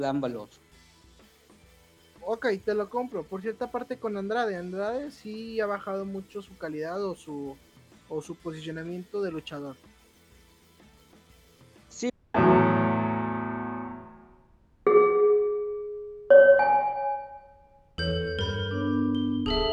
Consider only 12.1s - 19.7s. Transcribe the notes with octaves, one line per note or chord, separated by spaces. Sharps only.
E2 A2 F#3
G#4
C#5
G#5
E2 A4 B4 C#5 G6
G2 A#4 B5 G6
B3 D4
G7
D1 G#4 A4 E5 A5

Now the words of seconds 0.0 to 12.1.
dan valor. Ok, te lo compro. Por cierta parte con Andrade. Andrade sí ha bajado mucho su calidad o su, o su posicionamiento de luchador. Sí,